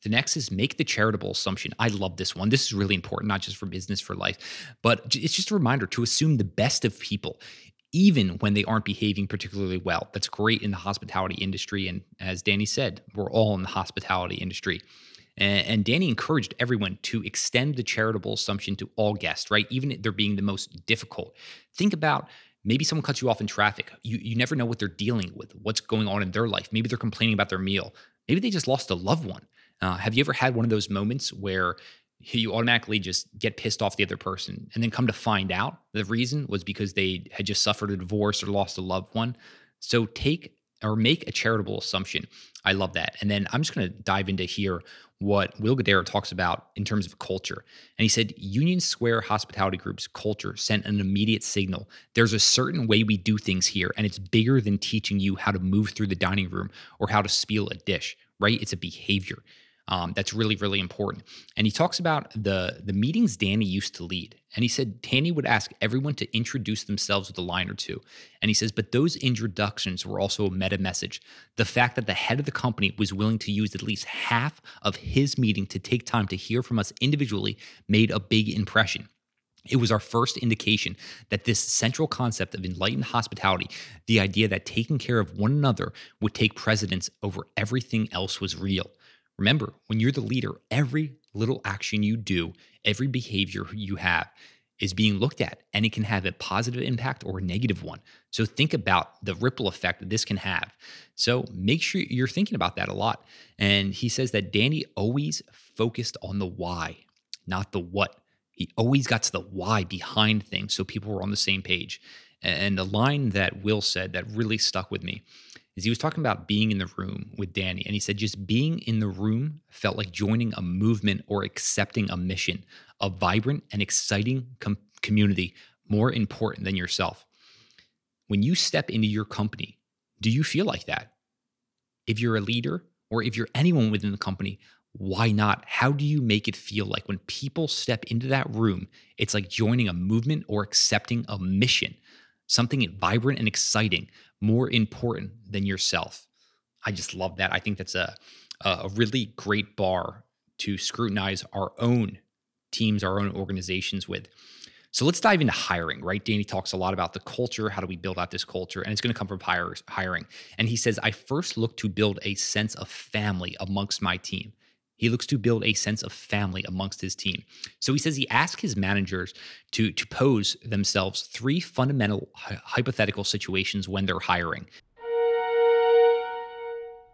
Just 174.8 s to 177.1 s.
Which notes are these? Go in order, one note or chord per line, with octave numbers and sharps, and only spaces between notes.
A#4 F#5